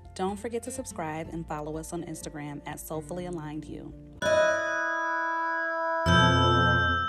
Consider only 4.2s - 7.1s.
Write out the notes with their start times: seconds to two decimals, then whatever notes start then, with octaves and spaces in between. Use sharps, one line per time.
4.22 E4 D5 D#5 F#6
6.06 F2 B2 F3 E6 G6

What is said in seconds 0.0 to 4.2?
Don't forget to subscribe and follow us on Instagram at Soulfully Aligned You.